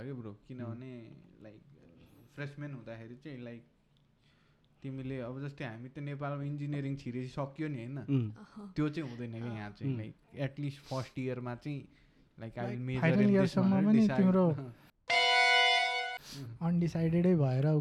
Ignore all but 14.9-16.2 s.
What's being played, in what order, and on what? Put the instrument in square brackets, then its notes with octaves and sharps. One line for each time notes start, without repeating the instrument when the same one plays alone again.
[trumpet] B4 [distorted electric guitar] F5 [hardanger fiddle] F#5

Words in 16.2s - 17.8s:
अनडिसाइडेडै भएर